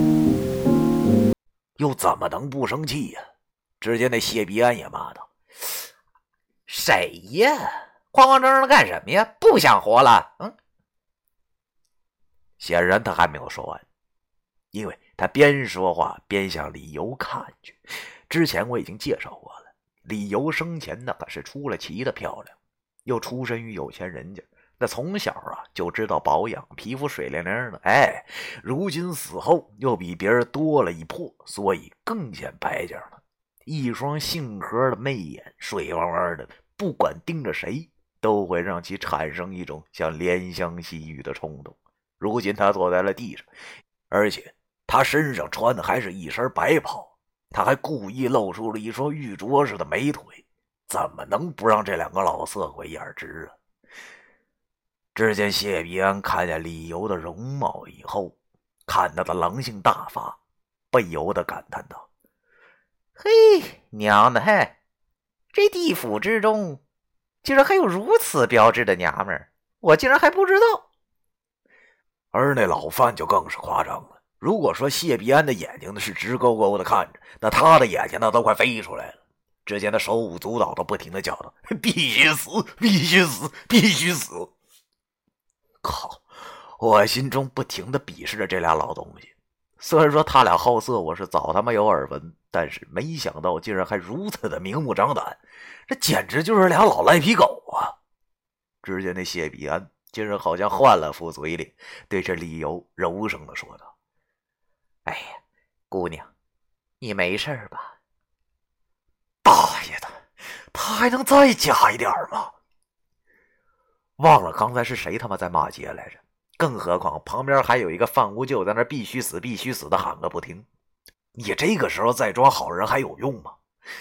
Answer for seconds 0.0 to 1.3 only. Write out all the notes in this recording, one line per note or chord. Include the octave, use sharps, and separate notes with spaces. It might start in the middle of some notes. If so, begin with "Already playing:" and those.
Already playing: D#3 A#3 D#4
F2 C3 G3
D#3 A#3 C#4 F4
G#2 G3 A#3 F4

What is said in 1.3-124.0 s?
又怎么能不生气呀？只见那谢必安也骂道：“谁呀？慌慌张张的干什么呀？不想活了？嗯。”显然他还没有说完，因为他边说话边向李由看去。之前我已经介绍过了，李由生前那可是出了奇的漂亮，又出身于有钱人家，那从小啊就知道保养，皮肤水灵灵的。哎，如今死后又比别人多了一魄，所以更显白净了。一双杏核的媚眼，水汪汪的，不管盯着谁，都会让其产生一种想怜香惜玉的冲动。如今他坐在了地上，而且他身上穿的还是一身白袍，他还故意露出了一双玉镯似的美腿，怎么能不让这两个老色鬼眼直啊？只见谢必安看见李由的容貌以后，看他的狼性大发，不由得感叹道：“嘿，娘的嘿，这地府之中，竟然还有如此标致的娘们儿，我竟然还不知道。”而那老范就更是夸张了。如果说谢必安的眼睛呢是直勾勾的看着，那他的眼睛那都快飞出来了。只见他手舞足蹈的，不停的叫道：“必须死，必须死， 必须死！”靠！我心中不停的鄙视着这俩老东西。虽然说他俩好色，我是早他妈有耳闻，但是没想到竟然还如此的明目张胆，这简直就是俩老赖皮狗啊！只见那谢必安。竟然好像换了副嘴脸，对着李由柔声的说道：“哎呀，姑娘，你没事吧？”大爷的，他还能再假一点吗？忘了刚才是谁他妈在骂街来着？更何况旁边还有一个范无咎在那必须死、必须死的喊个不停。你这个时候再装好人还有用吗？